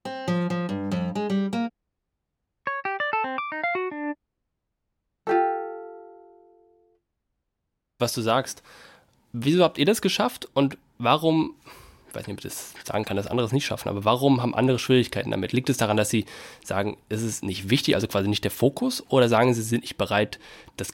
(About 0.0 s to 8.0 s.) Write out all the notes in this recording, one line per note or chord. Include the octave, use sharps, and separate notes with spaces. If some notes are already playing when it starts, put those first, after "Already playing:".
C4
F3
F3
G2
F2
G#3
G3
A#3
C#5
G4
D5
A4
C4
D6
D#4
F5
F#4
D4
F4 G4 A4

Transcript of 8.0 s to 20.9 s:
was du sagst. Wieso habt ihr das geschafft und warum weiß nicht, ob ich das sagen kann, dass andere es nicht schaffen, aber warum haben andere Schwierigkeiten damit? Liegt es daran, dass sie sagen, es ist nicht wichtig, also quasi nicht der Fokus, oder sagen sie, sie sind nicht bereit, das